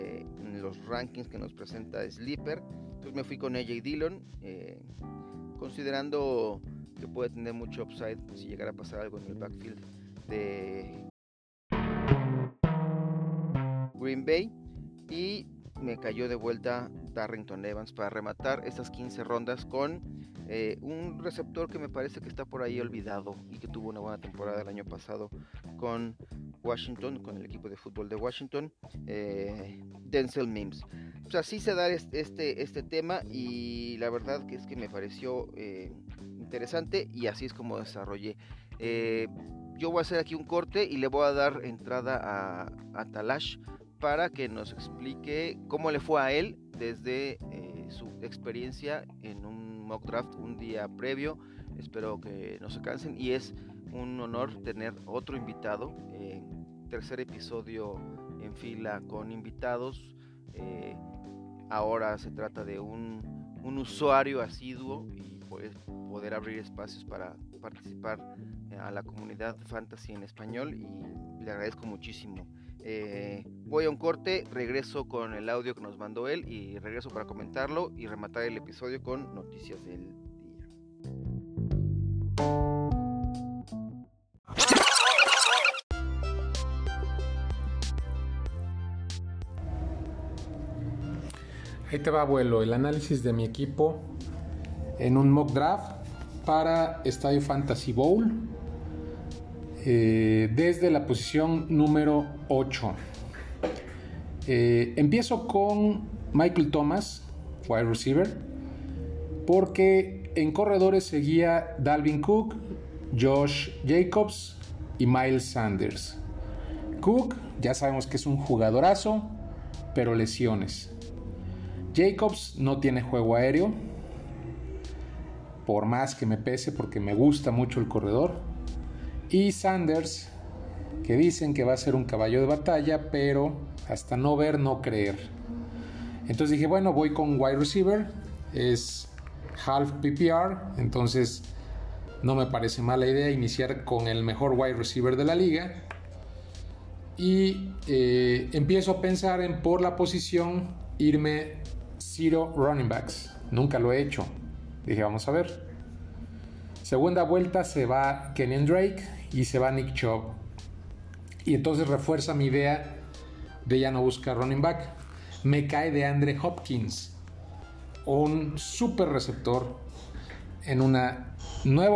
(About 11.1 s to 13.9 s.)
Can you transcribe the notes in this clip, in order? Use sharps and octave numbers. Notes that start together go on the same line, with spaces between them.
D#1 D2 F#3 A3
B2 D3 G#3 C4
D#3 F3
C3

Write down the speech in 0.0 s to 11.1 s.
los rankings que nos presenta Sleeper. Entonces me fui con AJ Dillon, eh, considerando que puede tener mucho upside si llegara a pasar algo en el backfield de